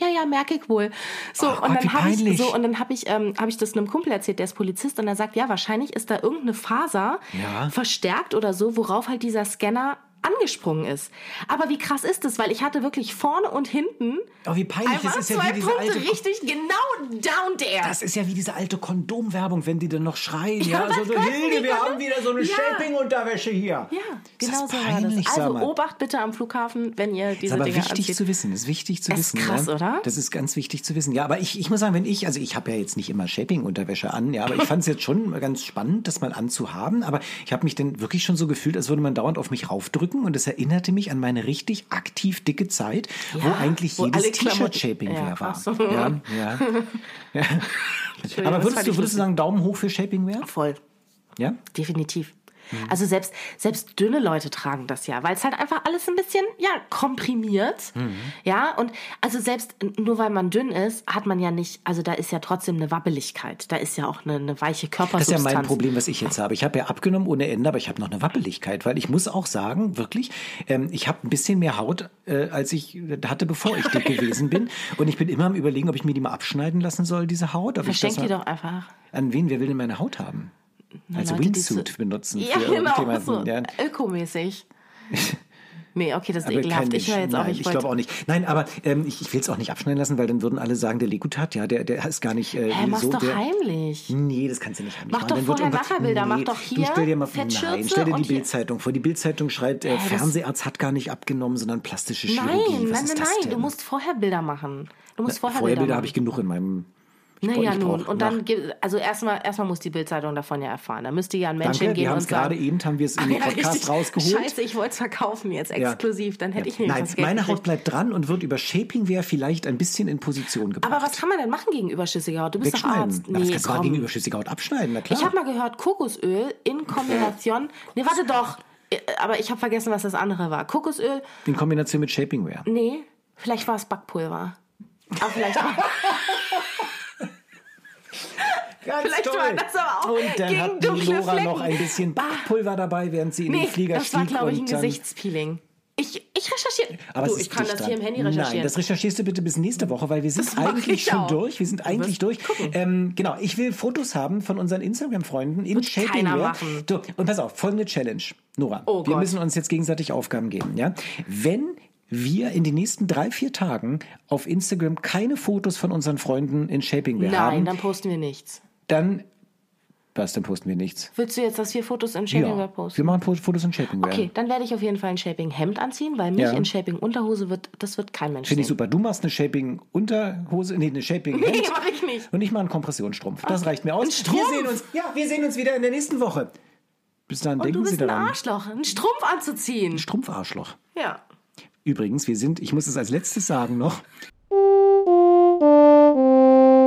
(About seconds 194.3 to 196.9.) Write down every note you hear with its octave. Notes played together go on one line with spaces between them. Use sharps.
G4
F4
D4
C4